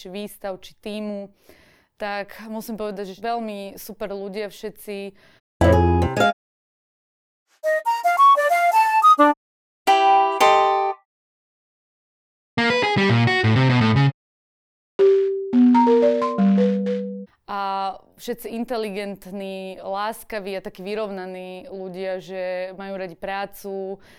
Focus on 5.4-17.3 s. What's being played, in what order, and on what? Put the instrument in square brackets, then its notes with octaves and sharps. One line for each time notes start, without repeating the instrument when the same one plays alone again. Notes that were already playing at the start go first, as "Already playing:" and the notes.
[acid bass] F2 [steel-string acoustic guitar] A2 E4
[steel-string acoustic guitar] G#4
C3
G#3 F5
[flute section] D#5
A#5
F5
C#6
D5
F5
A5
D#6
D4
[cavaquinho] E4 G4 G5 B5
G4 A4 D#5 C6
[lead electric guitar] A#3
B4
G#4
G3
A#2
F#4
A2
C3
B2
A2
C#3
[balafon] G4
B3
A#5
A#4
D5
C6
G3
B4
B4